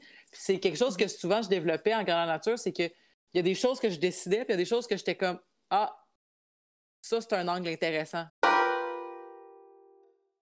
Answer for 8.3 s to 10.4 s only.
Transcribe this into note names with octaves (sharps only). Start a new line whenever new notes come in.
F4 G4 A#4 B4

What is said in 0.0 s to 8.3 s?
Puis c'est quelque chose que souvent je développais en grandeur nature, c'est que il y a des choses que je décidais, puis il y a des choses que j'étais comme, ah, ça, c'est un angle intéressant.